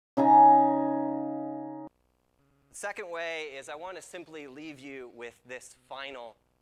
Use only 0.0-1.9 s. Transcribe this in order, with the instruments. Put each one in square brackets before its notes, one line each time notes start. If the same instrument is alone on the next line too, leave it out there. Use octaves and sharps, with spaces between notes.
[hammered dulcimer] C#3 D#4 G#5 A#5